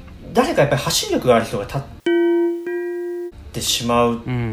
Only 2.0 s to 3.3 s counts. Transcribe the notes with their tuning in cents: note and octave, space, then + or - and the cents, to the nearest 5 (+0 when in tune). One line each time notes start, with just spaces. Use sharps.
F4 -35
F4 +5